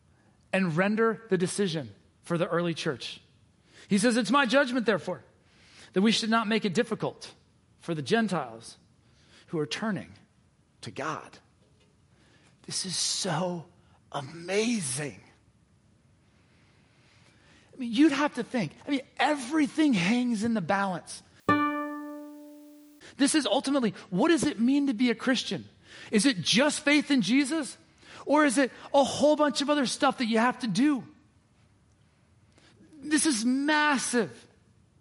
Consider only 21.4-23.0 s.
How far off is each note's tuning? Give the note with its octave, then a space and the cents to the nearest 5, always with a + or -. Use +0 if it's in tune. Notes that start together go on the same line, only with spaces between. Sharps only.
D4 +10 D5 +0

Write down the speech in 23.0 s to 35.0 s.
This is ultimately what does it mean to be a Christian? Is it just faith in Jesus? Or is it a whole bunch of other stuff that you have to do? This is massive.